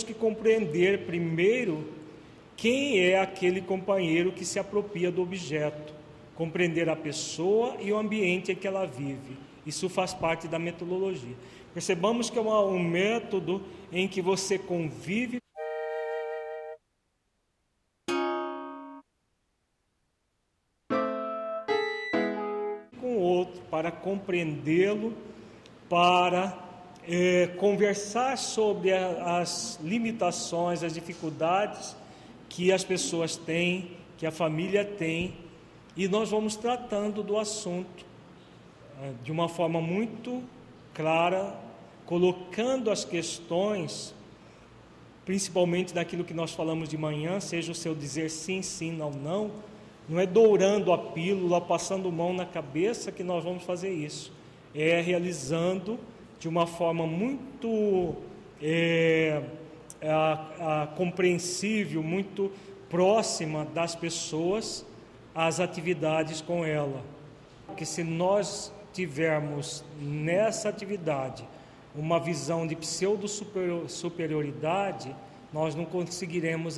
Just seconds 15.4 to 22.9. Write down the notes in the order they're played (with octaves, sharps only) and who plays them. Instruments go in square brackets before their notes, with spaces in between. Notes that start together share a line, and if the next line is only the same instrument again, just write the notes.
[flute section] A#4 D#5 G5
[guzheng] C#4 D#4 [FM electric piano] F4
[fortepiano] A3 C4 D6 [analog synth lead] E5
[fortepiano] G#4 A4 [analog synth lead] B6
[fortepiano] G#3 B3 E4
[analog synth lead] G#4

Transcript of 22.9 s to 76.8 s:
com o outro para compreendê-lo, para é, conversar sobre a, as limitações, as dificuldades que as pessoas têm, que a família tem, e nós vamos tratando do assunto é, de uma forma muito clara, colocando as questões principalmente daquilo que nós falamos de manhã, seja o seu dizer sim, sim, não, não, não é dourando a pílula, passando mão na cabeça que nós vamos fazer isso, é realizando de uma forma muito é, a, a, compreensível, muito próxima das pessoas, as atividades com ela. Porque se nós tivermos nessa atividade uma visão de pseudo-superioridade, nós não conseguiremos